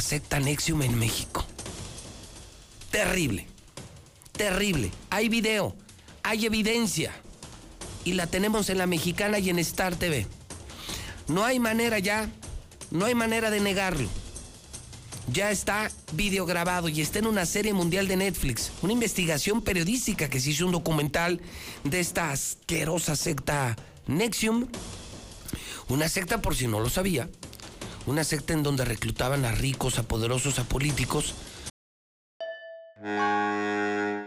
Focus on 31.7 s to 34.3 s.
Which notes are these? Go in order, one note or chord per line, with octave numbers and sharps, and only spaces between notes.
E5
G#2
G#5 C#6 G6